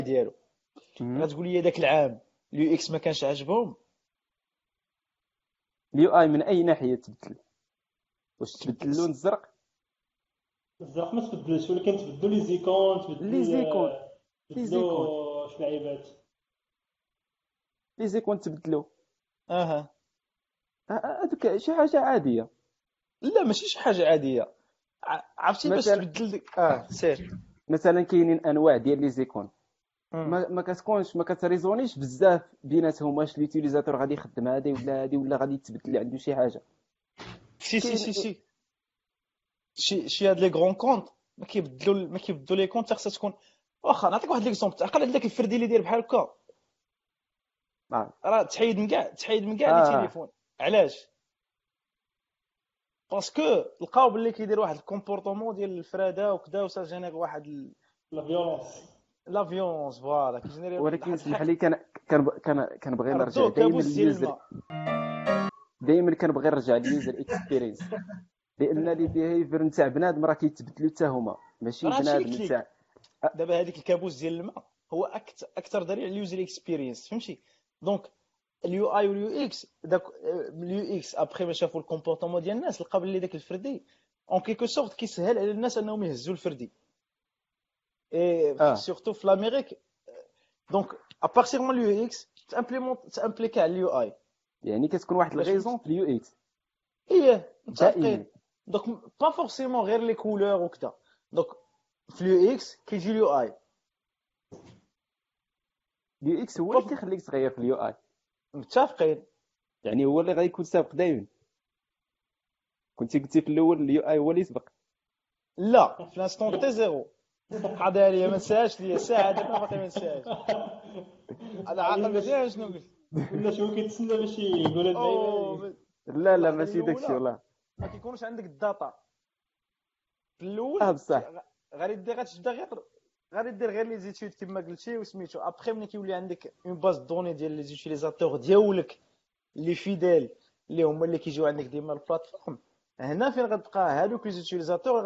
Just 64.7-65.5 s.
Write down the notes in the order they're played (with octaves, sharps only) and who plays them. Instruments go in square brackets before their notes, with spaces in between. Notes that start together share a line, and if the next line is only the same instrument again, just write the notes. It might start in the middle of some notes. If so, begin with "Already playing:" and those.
Already playing: [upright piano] D#3 D#5 F5
A#3 D5 E5
G3 C#5 D#5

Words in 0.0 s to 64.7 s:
ديالو. غتقول لي داك العام ال UX ما كانش عاجبهم؟ ال UI من أي ناحية تبدل؟ واش تبدل اللون الزرق؟ الزرق ما تبدلش ولكن تبدلوا les icônes تبدلوا les icônes. لي تبدلوا شي لعيبات. les icônes تبدلوا أها. آه، آه، هذوك شي حاجة عادية. لا ماشي شي حاجة عادية. ع- عرفتي باش تبدل ديك آه سير. مثلا كاينين أنواع ديال les icônes. ما, ما كتكونش ما كتريزونيش بزاف بيناتهم واش ال utilisateur غادي يخدم هادي ولا هادي ولا غادي تبدل عنده شي حاجة. si si si si شي شي هاد les grands comptes ما كيبدلوا ما كيبدلوا les comptes خاصها تكون واخا نعطيك واحد l'exemple تعقل على داك الفردي اللي داير بحال هكا آه. راه تحيد من كاع تحيد من كاع آه. les téléphones علاش parce que لقاو باللي كيدير واحد ال comportement ديال الفرادة وكذا و ça génère واحد ال- la violence la violence voilà كيجينيري ولكن الحاجة. لي كان كان كان كنبغي نرجع دائما